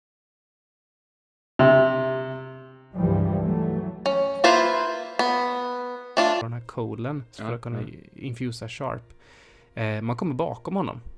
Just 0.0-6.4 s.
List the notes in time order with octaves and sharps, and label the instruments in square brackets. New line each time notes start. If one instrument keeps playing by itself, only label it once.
[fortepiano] C3
[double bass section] C#2 G2 E3 F3 G3
E3 F#3 A3
[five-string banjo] C#4
A#3 E4 F4 B4 C5
B3
A3 D4 F4